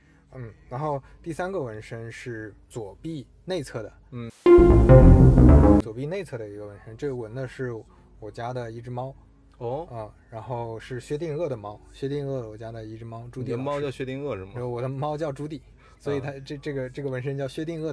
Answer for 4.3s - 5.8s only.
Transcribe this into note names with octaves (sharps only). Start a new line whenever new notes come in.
F4
A1
A1
C3
F1
C2
B1
D2
G#2